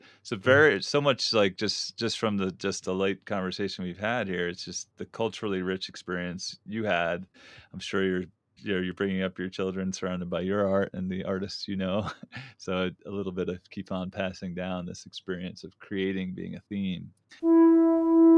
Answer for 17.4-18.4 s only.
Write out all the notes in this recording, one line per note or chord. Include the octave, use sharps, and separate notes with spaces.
E4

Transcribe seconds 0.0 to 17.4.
so very so much like just just from the just the light conversation we've had here. It's just the culturally rich experience you had. I'm sure you're you're you're bringing up your children surrounded by your art and the artists you know. So a little bit of keep on passing down this experience of creating being a theme.